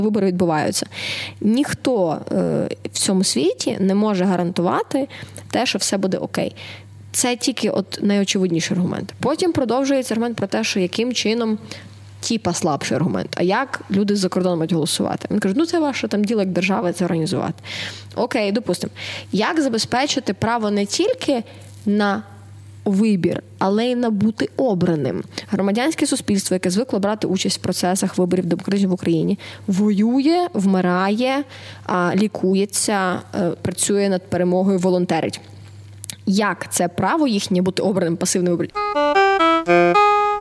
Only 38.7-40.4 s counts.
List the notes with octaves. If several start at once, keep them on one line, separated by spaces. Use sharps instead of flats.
G#4
D4
G4
E4
F3
G#4